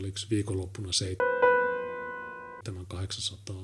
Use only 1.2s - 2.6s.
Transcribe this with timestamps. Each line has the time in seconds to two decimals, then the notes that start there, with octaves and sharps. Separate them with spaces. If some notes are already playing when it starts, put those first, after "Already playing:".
Already playing: B4 C5
1.42 B4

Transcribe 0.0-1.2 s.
oliko viikonloppuna